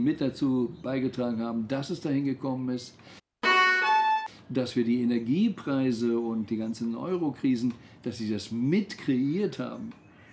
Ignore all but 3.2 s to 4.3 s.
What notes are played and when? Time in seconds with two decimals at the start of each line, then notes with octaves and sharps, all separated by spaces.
3.43 F#4
3.84 A5